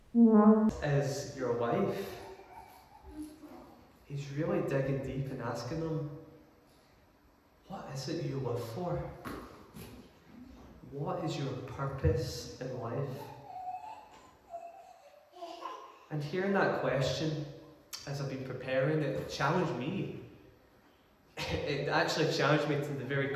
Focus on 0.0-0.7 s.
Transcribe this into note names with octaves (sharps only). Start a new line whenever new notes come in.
A#3
A3
G#3
A3